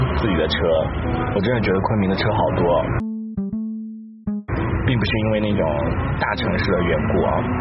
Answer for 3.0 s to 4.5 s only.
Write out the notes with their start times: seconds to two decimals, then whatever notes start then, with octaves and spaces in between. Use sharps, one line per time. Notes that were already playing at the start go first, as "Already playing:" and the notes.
Already playing: A3
3.37 G3
3.53 A3
4.27 G#3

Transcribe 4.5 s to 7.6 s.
并不是因为那种大城市的缘故啊。